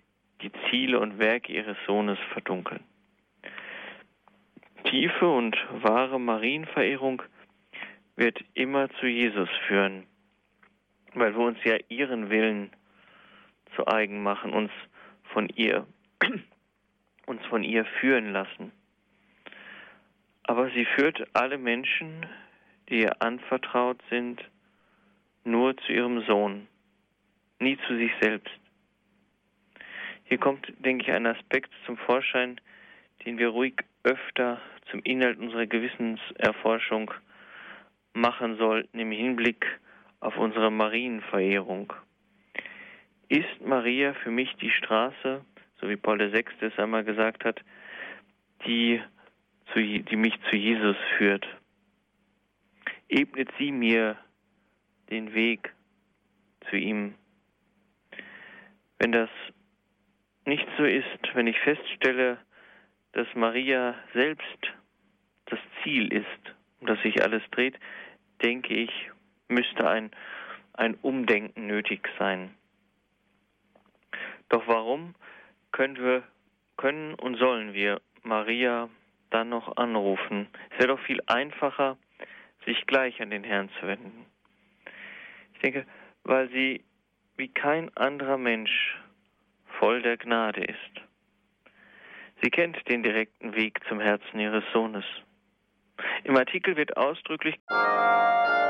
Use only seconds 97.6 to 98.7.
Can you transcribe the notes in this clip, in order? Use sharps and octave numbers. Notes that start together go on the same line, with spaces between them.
G#2 F#3 A#3 D4 F5
D#5
F5
A#2 G#3 D4 F5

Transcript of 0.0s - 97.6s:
die Ziele und Werke ihres Sohnes verdunkeln. Tiefe und wahre Marienverehrung wird immer zu Jesus führen, weil wir uns ja ihren Willen zu eigen machen, uns von ihr uns von ihr führen lassen. Aber sie führt alle Menschen, die ihr anvertraut sind, nur zu ihrem Sohn, nie zu sich selbst. Hier kommt, denke ich, ein Aspekt zum Vorschein, den wir ruhig öfter zum Inhalt unserer Gewissenserforschung machen sollten im Hinblick auf unsere Marienverehrung. Ist Maria für mich die Straße, so wie Paul VI. es einmal gesagt hat, die, zu, die mich zu Jesus führt? Ebnet sie mir den Weg zu ihm? Wenn das nicht so ist, wenn ich feststelle, dass Maria selbst das Ziel ist, um das sich alles dreht, denke ich, müsste ein, ein Umdenken nötig sein. Doch warum können wir, können und sollen wir Maria dann noch anrufen? Es wäre doch viel einfacher, sich gleich an den Herrn zu wenden. Ich denke, weil sie wie kein anderer Mensch voll der Gnade ist. Sie kennt den direkten Weg zum Herzen ihres Sohnes. Im Artikel wird ausdrücklich